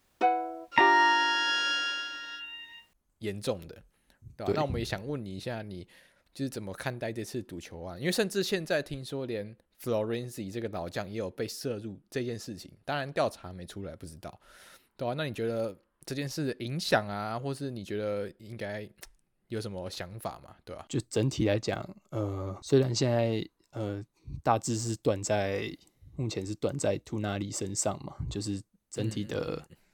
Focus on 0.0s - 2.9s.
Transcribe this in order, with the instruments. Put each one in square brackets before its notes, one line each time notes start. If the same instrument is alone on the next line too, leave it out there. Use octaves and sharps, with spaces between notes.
[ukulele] E4 B4 F#5
[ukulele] D4 F4 G4 [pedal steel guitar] A#5 [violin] F6 G#6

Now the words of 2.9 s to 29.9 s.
严重的，对吧？对，那我们也想问你一下，你就是怎么看待这次赌球案？因为甚至现在听说连 Florenzi 这个老将也有被涉入这件事情，当然调查没出来，不知道，对啊？那你觉得这件事影响啊，或是你觉得应该有什么想法嘛？对吧？就整体来讲，呃，虽然现在呃大致是断在。目前是断在图纳里身上嘛，就是整体的